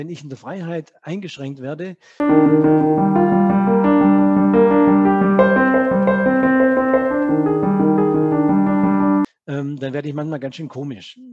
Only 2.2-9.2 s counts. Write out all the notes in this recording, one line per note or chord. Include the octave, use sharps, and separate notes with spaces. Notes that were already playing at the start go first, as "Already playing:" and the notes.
Already playing: D4
D#3
D#3
D#3
D#3
G3
F4
G3
G3
A#3
D4
G3
D4
G3
A#3
D4
G3
G4
G3
C5
C4
C5
G3
C5
C4
C4
C5
C4
C5
D4
D#3
G#4
G3
D#3
G#4
D#3
D4
G3
D4
G3
D4